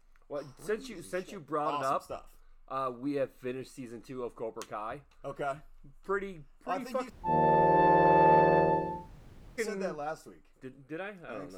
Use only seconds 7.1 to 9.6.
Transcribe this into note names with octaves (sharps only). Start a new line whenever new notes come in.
D#2 F3 A5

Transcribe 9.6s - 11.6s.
you said that last week. Did, did I? I don't think know.